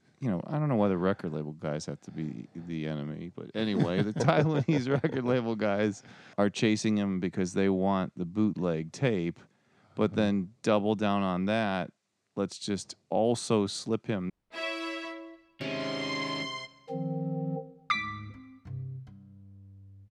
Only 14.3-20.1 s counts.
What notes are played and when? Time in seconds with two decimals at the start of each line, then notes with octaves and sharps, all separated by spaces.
14.54 E4 C#5 E5
15.61 C3 D#3 G#3 C#4 C6
16.89 D#3 F3 C4
17.90 D2 G#2 D6 B6
18.34 C4
18.65 G2 C3
19.07 G2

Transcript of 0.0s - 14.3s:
you know, I don't know why the record label guys have to be the enemy, but anyway, the Taiwanese record label guys are chasing him because they want the bootleg tape, but then double down on that let's just also slip him.